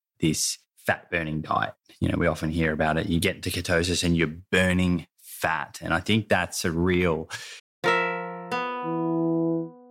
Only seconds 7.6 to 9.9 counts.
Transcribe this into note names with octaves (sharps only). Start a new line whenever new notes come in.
F3 A#4 E5
B3
E3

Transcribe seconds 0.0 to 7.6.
this fat burning diet. You know, we often hear about it. You get into ketosis and you're burning fat. And I think that's a real